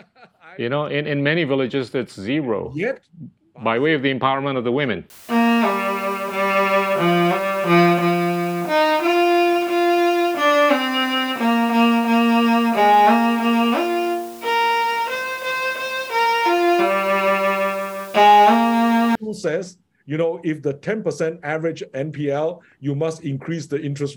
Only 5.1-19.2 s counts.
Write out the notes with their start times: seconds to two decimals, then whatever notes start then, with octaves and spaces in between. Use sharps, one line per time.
5.30 A#3
5.63 G3
6.30 G3
6.98 F3
7.31 G3
7.66 F3
8.00 F3
8.67 D#4
9.01 F4
9.69 F4
10.36 D4
10.70 C4
11.38 A#3
11.71 A#3
12.06 A#3
12.74 G#3
13.08 A#3
13.41 A#3
13.75 F4
14.43 A#4
15.09 C5
15.44 C5
15.78 C5
16.12 A#4
16.45 F4
16.79 G3
18.14 G#3
18.48 A#3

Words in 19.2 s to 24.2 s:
who says, you know, if the 10% average NPL, you must increase the interest